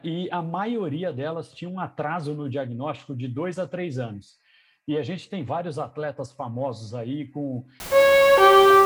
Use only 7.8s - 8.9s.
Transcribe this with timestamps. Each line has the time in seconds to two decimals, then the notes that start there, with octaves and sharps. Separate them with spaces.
7.92 C#5
8.40 G4